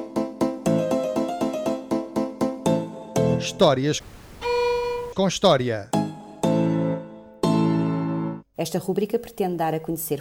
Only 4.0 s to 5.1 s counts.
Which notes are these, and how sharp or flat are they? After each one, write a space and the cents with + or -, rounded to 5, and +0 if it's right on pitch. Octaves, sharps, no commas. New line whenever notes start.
B4 -40 B5 +0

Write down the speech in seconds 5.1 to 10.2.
com História. Esta rubrica pretende dar a conhecer